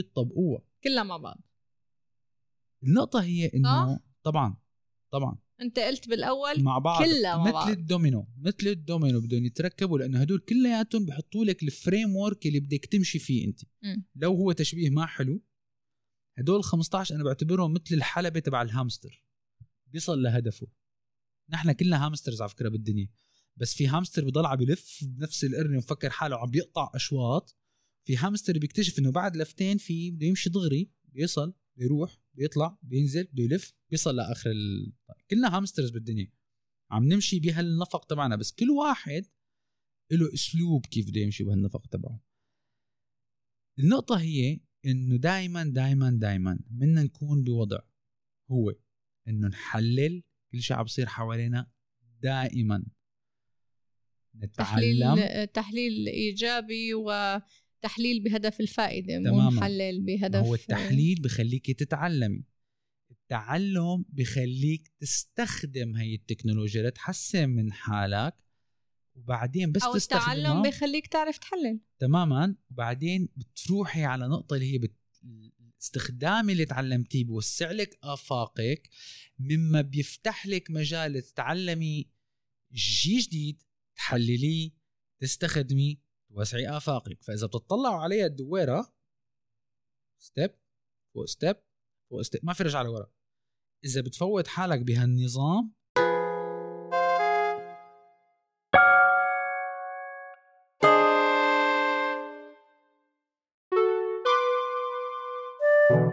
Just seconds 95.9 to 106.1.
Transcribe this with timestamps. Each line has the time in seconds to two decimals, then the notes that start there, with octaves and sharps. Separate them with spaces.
95.96 F3 G#4 B4
96.92 C5 F5
97.19 G#4
98.74 C#5 F#5 D6 F6
100.83 D4 G#4 C5 D#5
103.72 F#4 A4
104.25 B4 C6 D6
105.61 D5
105.90 B2 D3 E3